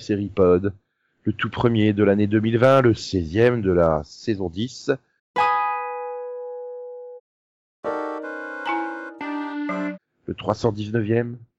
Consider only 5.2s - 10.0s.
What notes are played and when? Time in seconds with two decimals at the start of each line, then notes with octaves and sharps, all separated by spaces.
5.36 B4 G#5 D#6
7.84 D#4 F#4 G4 A4 A#4 D5
8.23 C#4 B4 C5
8.66 E4 G#5 A#5
9.21 D4 D#4 G4
9.69 F#3 G3 C5 E5